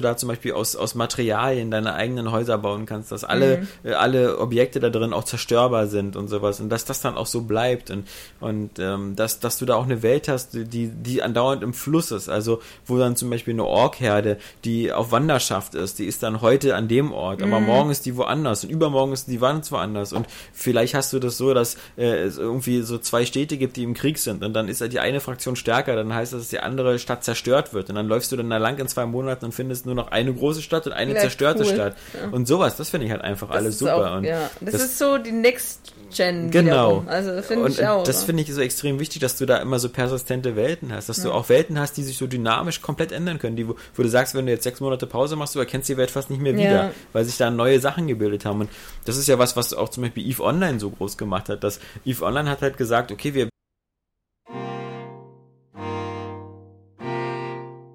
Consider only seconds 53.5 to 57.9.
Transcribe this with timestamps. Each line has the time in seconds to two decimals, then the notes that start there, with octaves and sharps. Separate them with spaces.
54.48 C3 G3 A#3 F4
55.75 G2 D#3 A#3 F4
57.00 C3 F3 A#3 G4